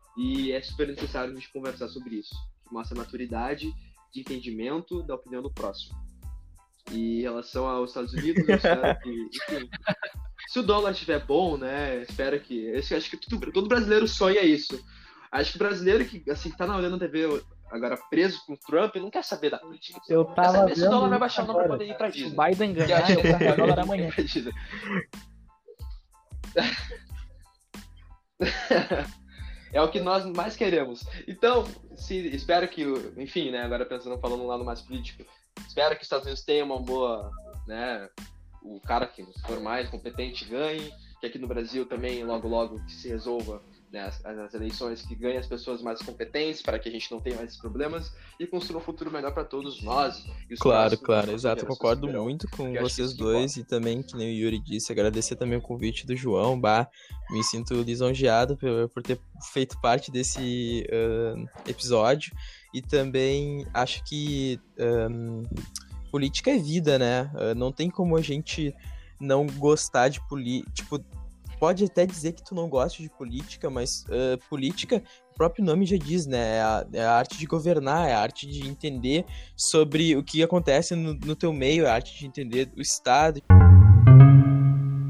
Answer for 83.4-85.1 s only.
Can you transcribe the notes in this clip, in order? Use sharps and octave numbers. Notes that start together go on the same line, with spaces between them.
F#2
F2
F#2
G#2
A#2
C3
C#3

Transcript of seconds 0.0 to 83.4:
e é super necessário a gente conversar sobre isso. Que mostra maturidade de entendimento da opinião do próximo. E em relação aos Estados Unidos, eu espero que, enfim, se o dólar estiver bom, né, espero que, eu acho que tudo, todo brasileiro sonha isso. Acho que o brasileiro que, assim, tá na olhando TV agora preso com o Trump não quer saber da política. Eu tava saber se o dólar vai baixar ou não pra poder ir pra Disney. O Biden ganhar, eu vou dólar amanhã. é o que nós mais queremos. Então, se, espero que, enfim, né, agora pensando, falando um lado mais político, espero que os Estados Unidos tenham uma boa, né, o cara que for mais competente ganhe, que aqui no Brasil também, logo, logo, que se resolva né, as, as, eleições que ganhem as pessoas mais competentes para que a gente não tenha mais problemas e construa um futuro melhor para todos nós. claro, claro, exato. Concordo muito com vocês dois e também, que nem o Yuri disse, agradecer também o convite do João. Bah, me sinto lisonjeado por, por ter feito parte desse uh, episódio e também acho que um, política é vida, né? Uh, não tem como a gente não gostar de política. Tipo, pode até dizer que tu não gosta de política, mas uh, política, o próprio nome já diz, né? É a, é a, arte de governar, é a arte de entender sobre o que acontece no, no teu meio, é a arte de entender o Estado,